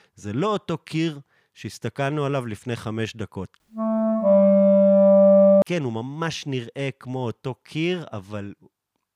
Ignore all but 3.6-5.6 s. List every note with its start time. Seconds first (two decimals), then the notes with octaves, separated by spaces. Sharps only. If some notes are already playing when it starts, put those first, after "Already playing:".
3.71 A3
4.20 G3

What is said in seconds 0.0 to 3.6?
זה לא אותו קיר שהסתכלנו עליו לפני חמש דקות.